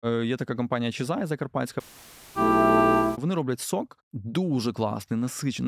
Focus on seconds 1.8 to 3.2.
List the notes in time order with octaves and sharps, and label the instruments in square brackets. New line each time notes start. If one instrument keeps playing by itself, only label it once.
[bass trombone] B1 [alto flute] A3 [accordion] E4 [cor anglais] G4